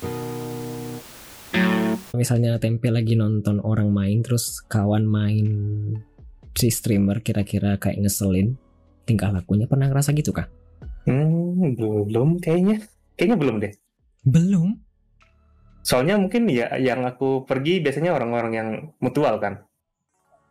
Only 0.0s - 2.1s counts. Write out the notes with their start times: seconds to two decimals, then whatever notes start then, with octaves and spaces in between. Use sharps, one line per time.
0.02 B2 D#3
1.54 A2 F#3